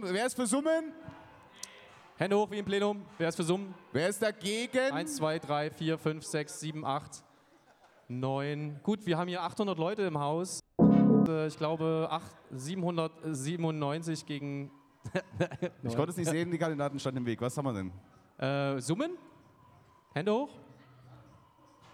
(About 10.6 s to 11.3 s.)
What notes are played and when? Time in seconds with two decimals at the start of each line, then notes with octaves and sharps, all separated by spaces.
10.79 C#3 F3 G#3 B3
11.10 G#3 B3